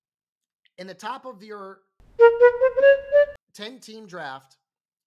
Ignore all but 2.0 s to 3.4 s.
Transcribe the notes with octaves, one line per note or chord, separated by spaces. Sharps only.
A#4
B4
C5
C5
C#5
D5